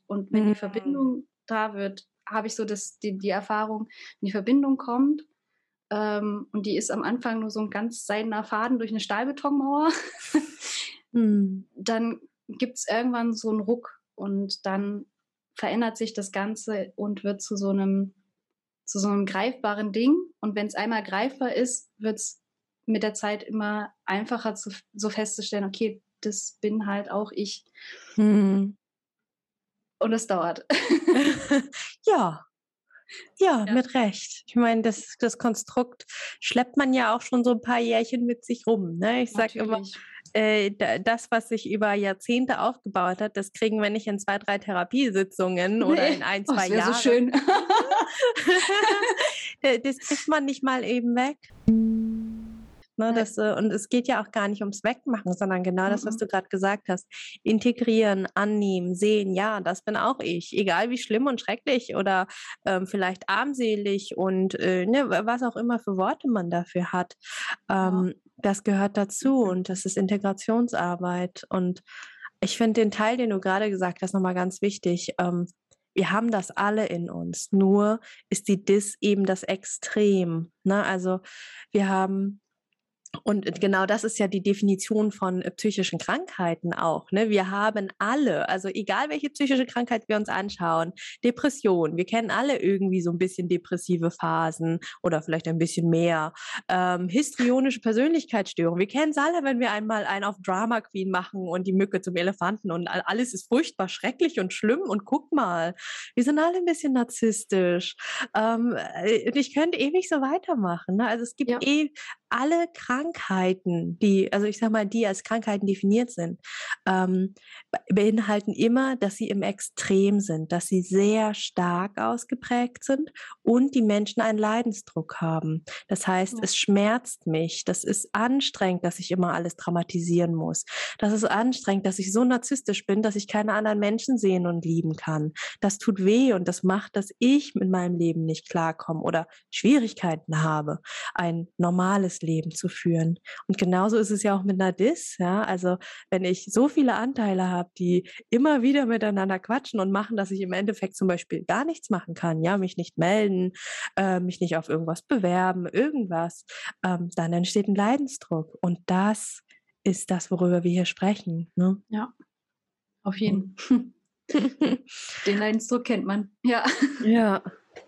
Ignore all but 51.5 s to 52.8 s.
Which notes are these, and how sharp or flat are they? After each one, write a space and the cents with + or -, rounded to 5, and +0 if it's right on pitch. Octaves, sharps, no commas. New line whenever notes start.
A3 +20